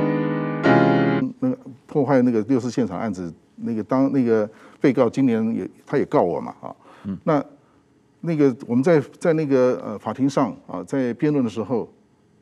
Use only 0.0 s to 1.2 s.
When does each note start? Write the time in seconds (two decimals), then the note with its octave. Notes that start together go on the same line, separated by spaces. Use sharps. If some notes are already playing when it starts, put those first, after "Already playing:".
Already playing: D#3 G#3 B3 D4
0.63 C3 E3 G#3 C#4 F4